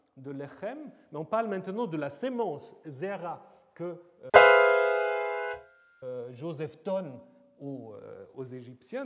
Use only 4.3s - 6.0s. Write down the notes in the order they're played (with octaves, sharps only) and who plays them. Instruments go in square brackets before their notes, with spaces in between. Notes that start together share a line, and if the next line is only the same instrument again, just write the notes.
[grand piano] G#4 B4 C5 E5 F5 G#5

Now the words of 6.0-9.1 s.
Joseph donne euh, aux, Égyptiens.